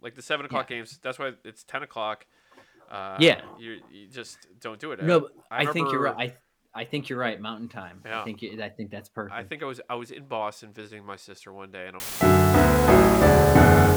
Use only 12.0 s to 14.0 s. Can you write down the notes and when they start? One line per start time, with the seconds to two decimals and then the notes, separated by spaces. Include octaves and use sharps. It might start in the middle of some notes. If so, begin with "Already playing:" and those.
12.21 F#2 D3 F#3 E5
12.54 D2 D3 B3
12.88 A1 A2 F#3 A3
13.21 E1 D2 D3 D5
13.55 F#1 E2 D3 A3